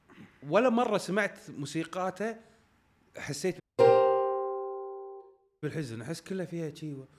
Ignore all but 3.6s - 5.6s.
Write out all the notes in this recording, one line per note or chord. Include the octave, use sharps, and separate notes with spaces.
G4 A#4 C5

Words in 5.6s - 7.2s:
بالحزن. أحس كلها فيها شي